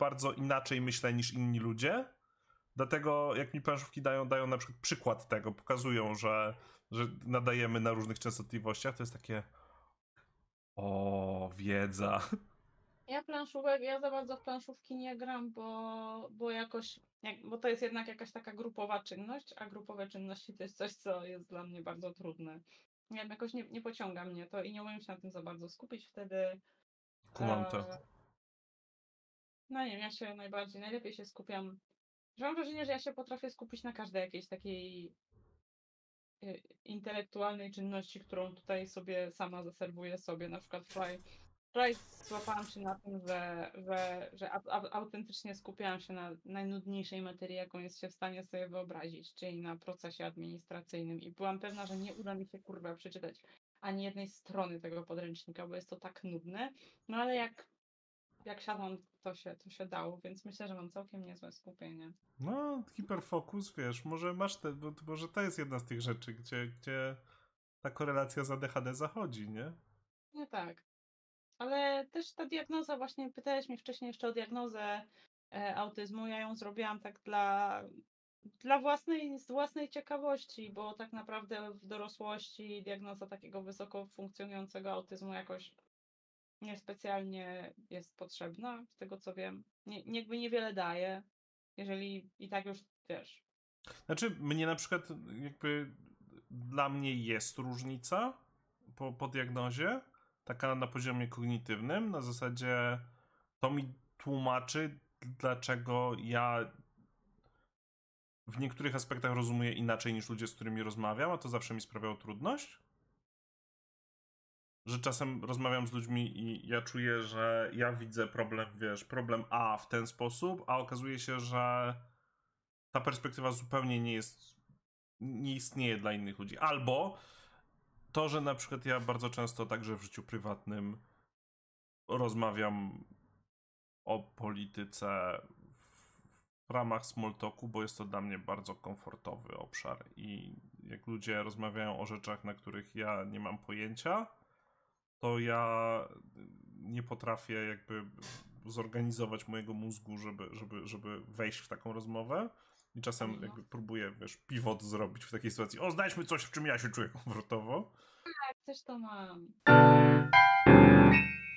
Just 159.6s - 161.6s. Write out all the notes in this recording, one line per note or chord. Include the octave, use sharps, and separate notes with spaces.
B2 D3 D4 A5 F6 A6
F5 G5 B5 G6 C7
D#2 B2 D3 F3 G3 C#4
A#6 C#7 D#7 E7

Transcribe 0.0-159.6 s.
bardzo inaczej myślę niż inni ludzie. Dlatego jak mi planszówki dają, dają na przykład przykład tego, pokazują, że, że nadajemy na różnych częstotliwościach, to jest takie o, wiedza. Ja planszówek, ja za bardzo w planszówki nie gram, bo, bo jakoś, jak, bo to jest jednak jakaś taka grupowa czynność, a grupowe czynności to jest coś, co jest dla mnie bardzo trudne. Wiem, jakoś nie, nie pociąga mnie to i nie umiem się na tym za bardzo skupić wtedy. Kumam to. E, no nie wiem, ja się najbardziej, najlepiej się skupiam. Że mam wrażenie, że ja się potrafię skupić na każdej jakiejś takiej e, intelektualnej czynności, którą tutaj sobie sama zaserwuję sobie, na przykład wczoraj Wczoraj złapałam się na tym, że, że, że autentycznie skupiałam się na najnudniejszej materii, jaką jest się w stanie sobie wyobrazić, czyli na procesie administracyjnym. I byłam pewna, że nie uda mi się kurwa przeczytać ani jednej strony tego podręcznika, bo jest to tak nudne, no ale jak, jak siadłam, to się, to się dało, więc myślę, że mam całkiem niezłe skupienie. No, hiperfokus, wiesz, może masz te, bo może to jest jedna z tych rzeczy, gdzie, gdzie ta korelacja z ADHD zachodzi, nie? Nie tak. Ale też ta diagnoza, właśnie pytałeś mnie wcześniej jeszcze o diagnozę e, autyzmu. Ja ją zrobiłam tak dla, dla własnej, z własnej ciekawości, bo tak naprawdę w dorosłości diagnoza takiego wysoko funkcjonującego autyzmu jakoś niespecjalnie jest potrzebna, z tego co wiem. Nie, jakby niewiele daje, jeżeli i tak już wiesz. Znaczy, mnie na przykład jakby dla mnie jest różnica po, po diagnozie taka na poziomie kognitywnym, na zasadzie to mi tłumaczy, dlaczego ja w niektórych aspektach rozumuję inaczej niż ludzie, z którymi rozmawiam, a to zawsze mi sprawiało trudność. Że czasem rozmawiam z ludźmi i ja czuję, że ja widzę problem, wiesz, problem A w ten sposób, a okazuje się, że ta perspektywa zupełnie nie jest, nie istnieje dla innych ludzi. Albo to, że na przykład ja bardzo często także w życiu prywatnym rozmawiam o polityce w ramach smalltalku, bo jest to dla mnie bardzo komfortowy obszar i jak ludzie rozmawiają o rzeczach, na których ja nie mam pojęcia, to ja nie potrafię jakby zorganizować mojego mózgu, żeby, żeby, żeby wejść w taką rozmowę. I czasem no. jakby próbuję, wiesz, pivot zrobić w takiej sytuacji. O, znajdźmy coś, w czym ja się czuję komfortowo. Tak, też to mam.